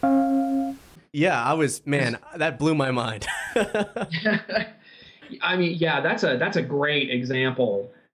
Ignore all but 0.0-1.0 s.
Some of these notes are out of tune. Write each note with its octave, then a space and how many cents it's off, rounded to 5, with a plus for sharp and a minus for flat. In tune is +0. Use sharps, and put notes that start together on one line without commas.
C#4 -40 F5 +0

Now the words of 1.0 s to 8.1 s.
Yeah, I was man, that blew my mind. i mean yeah that's a that's a great example